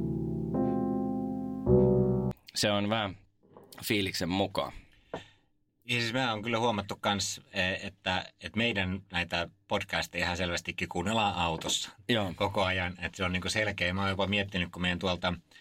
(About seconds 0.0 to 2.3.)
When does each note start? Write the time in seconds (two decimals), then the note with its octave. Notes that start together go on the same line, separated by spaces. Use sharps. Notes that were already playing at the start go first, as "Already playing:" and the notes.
Already playing: D2 C3 E3 A3
0.52 B2 G#3 C4 F4
1.66 C2 B2 F#3 B3